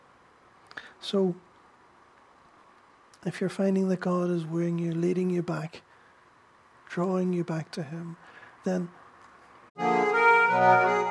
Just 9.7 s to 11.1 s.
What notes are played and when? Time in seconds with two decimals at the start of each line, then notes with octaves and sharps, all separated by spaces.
9.78 D3 F3 A#3 G#4
10.13 A#4
10.48 B2 F#3 B3 B4
10.60 B4
10.67 A#4
10.80 F#4
10.85 G#4